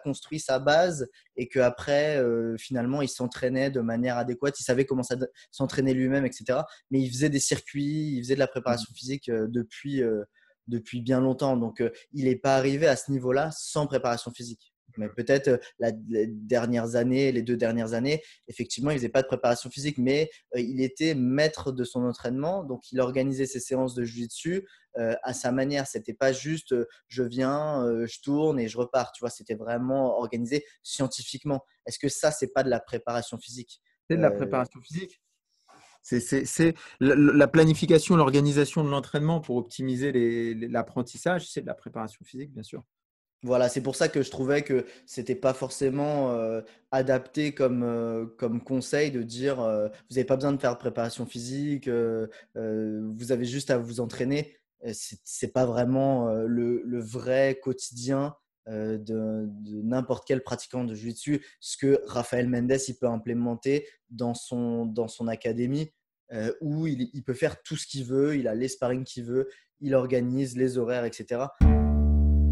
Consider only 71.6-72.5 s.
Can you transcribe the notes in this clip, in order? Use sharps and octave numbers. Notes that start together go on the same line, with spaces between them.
D2